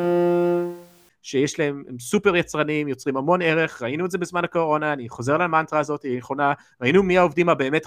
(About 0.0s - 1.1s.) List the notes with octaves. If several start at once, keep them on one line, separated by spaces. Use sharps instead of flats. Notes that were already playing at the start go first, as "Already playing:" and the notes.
Already playing: F3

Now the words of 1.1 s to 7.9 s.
שיש להם, הם סופר יצרנים, יוצרים המון ערך, ראינו את זה בזמן הקורונה, אני חוזר למנטרה הזאת, היא נכונה, ראינו מי העובדים הבאמת